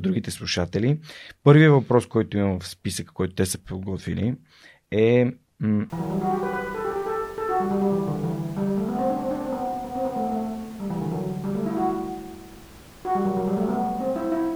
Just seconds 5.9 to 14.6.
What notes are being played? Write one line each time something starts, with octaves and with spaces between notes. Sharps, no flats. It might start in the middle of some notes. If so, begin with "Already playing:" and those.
E3
F#3
G3
F#4
G4
B4
B4
A4
G4
G4
A4
A4
F#4
G3
G3
G3
E3
D3
E3
G3
G3
A3
B3
C4
D4
C4
D4
C4
B3
B3
C4
B3
A3
A3
G3
E3
D3
F#3
G3
A3
E4
F#4
F#4
G3
F#3
F#3
G3
A3
B3
C4
E4
E4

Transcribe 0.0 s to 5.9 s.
другите слушатели. Първият въпрос, който имам в списъка, който те са подготвили, е м-